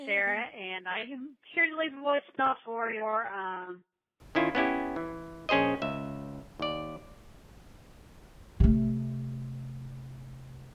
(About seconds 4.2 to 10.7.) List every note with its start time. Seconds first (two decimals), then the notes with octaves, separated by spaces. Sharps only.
4.35 D#3 C#4 E4 F4
4.55 B3 C#4 E4 G4
4.96 E3
5.49 A#1 C#4 G#4 C5 D#5
5.82 C#2 E5
6.59 D#2 D5
8.60 C3 A3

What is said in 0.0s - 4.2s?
Sarah, and I am here to leave a voicemail for your um,